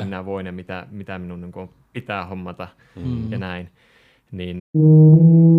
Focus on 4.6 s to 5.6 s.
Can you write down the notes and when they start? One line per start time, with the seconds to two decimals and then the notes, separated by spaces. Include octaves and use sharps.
4.74 D#3
5.12 E3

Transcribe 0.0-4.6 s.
mitä minä voin ja mitä, mitä minun niin kuin, pitää hommata mm. ja näin. Niin,